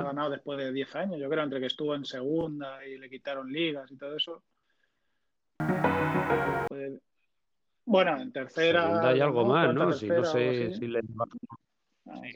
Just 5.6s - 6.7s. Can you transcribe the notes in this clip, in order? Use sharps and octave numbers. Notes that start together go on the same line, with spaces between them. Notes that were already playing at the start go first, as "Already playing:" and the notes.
Already playing: D#2 D#3
F#3
F#2 B4
D#3
F#3
C#2 A#4
C#3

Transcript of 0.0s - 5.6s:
Ha ganado después de 10 años, yo creo, entre que estuvo en segunda y le quitaron ligas y todo eso.